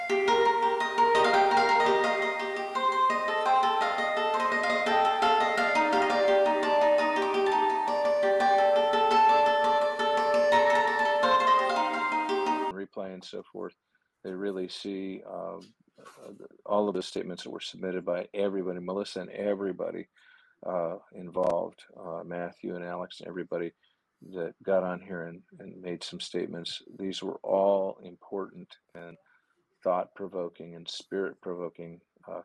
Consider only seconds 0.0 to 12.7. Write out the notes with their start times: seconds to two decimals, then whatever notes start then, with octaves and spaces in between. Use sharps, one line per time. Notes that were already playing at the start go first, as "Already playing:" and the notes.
Already playing: F5
0.09 G4
0.28 A#4
0.45 A#4
0.62 G4
0.80 D#5
0.98 A#4
1.15 G4 D#5
1.24 F5
1.33 G4 G5
1.51 A#4
1.57 F5
1.69 A#4
1.80 D#5
1.86 G4
2.04 D#5 F5
2.22 D#5
2.39 G4
2.56 G4
2.75 C5
2.92 C5
3.10 D#5
3.28 A4
3.45 C5 G5
3.63 A4
3.81 D#5 F5
3.98 D#5
4.17 A4
4.34 C5
4.40 D#5
4.52 D#5
4.63 F5
4.70 D#5
4.86 A4 G5
5.05 A4
5.22 A4 F5
5.40 D#5
5.57 D5 F5
5.75 D#4
5.93 G4 F5
6.02 D#5
6.10 D5 F5
6.28 G4
6.46 D#4
6.63 D5 A5
6.81 D#4
6.98 D#4 D#6
7.16 G4
7.22 D6
7.34 G4
7.46 A5
7.52 D#4
7.70 D#4
7.88 D5
8.05 D5
8.23 G4
8.40 D5 G5
8.58 A4
8.76 A4
8.93 A4
9.11 A4 A5
9.29 D5
9.46 A4
9.64 D5
9.81 D5
9.99 A4
10.17 D5
10.34 D5
10.52 A4 A#5
10.70 A4
10.75 A#5
10.87 D5
10.99 A5
11.05 A4
11.23 C5 F5
11.40 C5
11.47 D#5
11.59 G4
11.69 F5
11.76 D#4
11.93 C5 F5
12.12 D#4
12.29 G4
12.46 D#4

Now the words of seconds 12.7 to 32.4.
replay and so forth, they really see um, uh, all of the statements that were submitted by everybody, Melissa and everybody uh, involved, uh, Matthew and Alex and everybody that got on here and, and made some statements. These were all important and thought provoking and spirit provoking uh,